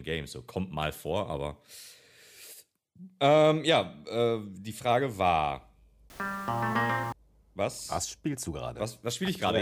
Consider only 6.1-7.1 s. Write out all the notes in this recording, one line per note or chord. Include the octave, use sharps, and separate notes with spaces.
G3
A#2
A3
A#2 A#3
C4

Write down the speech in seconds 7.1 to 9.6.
was? Was spielst du gerade? Was, was spiele ich gerade?